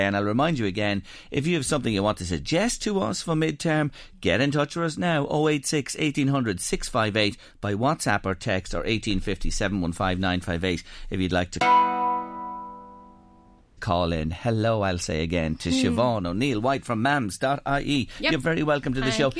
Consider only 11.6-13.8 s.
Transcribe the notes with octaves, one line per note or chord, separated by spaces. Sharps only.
G3 B3 E4 B4 D#5 F#5